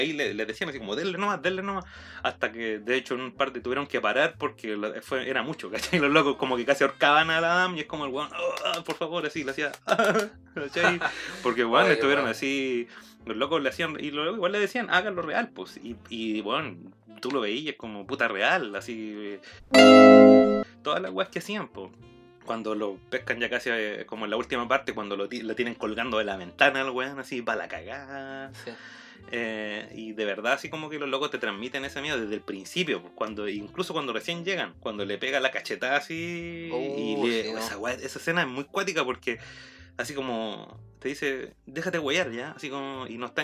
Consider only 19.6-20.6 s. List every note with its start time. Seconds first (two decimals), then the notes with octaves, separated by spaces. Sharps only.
19.74 G#2 G#3 C4 E5 F5